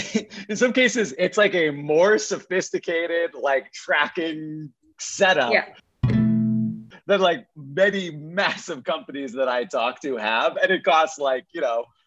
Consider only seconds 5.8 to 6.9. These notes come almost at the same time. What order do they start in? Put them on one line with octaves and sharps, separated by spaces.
B2 F#3 A3 E3